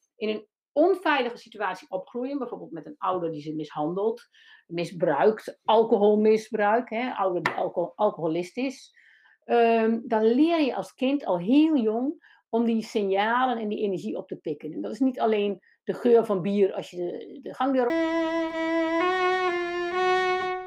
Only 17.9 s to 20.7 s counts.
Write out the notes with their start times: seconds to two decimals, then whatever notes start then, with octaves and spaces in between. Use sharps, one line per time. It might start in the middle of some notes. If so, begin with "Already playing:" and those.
Already playing: E4
18.53 E4
19.00 F#4
19.48 F4
19.94 F#4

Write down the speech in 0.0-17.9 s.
in een onveilige situatie opgroeien, bijvoorbeeld met een ouder die ze mishandelt, misbruikt, alcoholmisbruik, hè, ouder die alcohol, is. Um, dan leer je als kind al heel jong om die signalen en die energie op te pikken. En dat is niet alleen de geur van bier als je de, de gangdeur